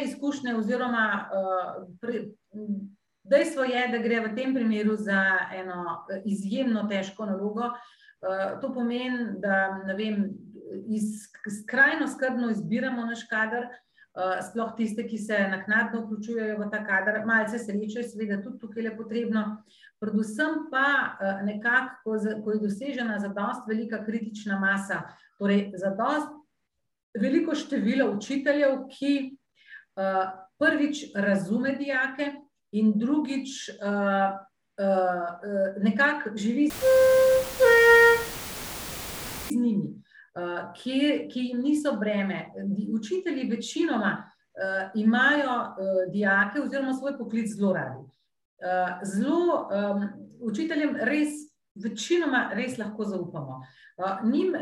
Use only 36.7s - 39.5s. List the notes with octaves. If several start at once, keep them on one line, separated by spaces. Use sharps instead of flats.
C5
C5
A#4